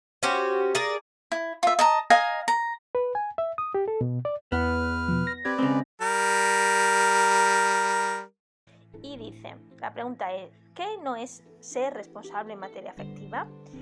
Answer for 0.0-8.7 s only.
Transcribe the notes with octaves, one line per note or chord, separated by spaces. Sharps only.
C#4 F#4 G4 C5
G#4 A#4 D5
E4
F4 E5
D#5 A5 A#5
D#5 F5 G#5 A#5
A#5
B4
G#5
E5
D#6
G4
A4
B2
D5
E2 B3 B4 F6
B2 F3
A#6
C4 G4 B4 D5 G#6
C#3 G#3 C4
G3 A#4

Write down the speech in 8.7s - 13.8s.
Y dice, la pregunta es, ¿qué no es ser responsable en materia afectiva?